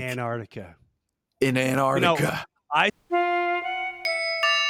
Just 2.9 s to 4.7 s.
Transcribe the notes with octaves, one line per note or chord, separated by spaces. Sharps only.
F4
F#5
E5 C#7
D6 A6 F7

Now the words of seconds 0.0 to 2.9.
Antarctica. in antarctica I